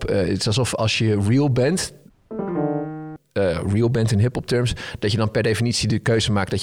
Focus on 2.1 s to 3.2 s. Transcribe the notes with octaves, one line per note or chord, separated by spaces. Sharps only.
A3
G3
F3
D3 D#3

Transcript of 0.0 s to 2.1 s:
eh, het is alsof als je real bent,